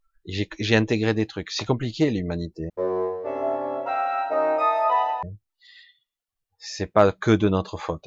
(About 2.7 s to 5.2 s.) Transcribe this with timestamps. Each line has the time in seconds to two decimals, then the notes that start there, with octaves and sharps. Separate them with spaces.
2.77 F#2
3.24 C3 C#4 D4 E5
3.87 F5 G5 A#5 E6
4.31 F#2 C#4 D#4
4.59 E5 A5 D#6
4.90 F#5 A5 B5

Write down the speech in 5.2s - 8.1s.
Hein. C'est pas que de notre faute.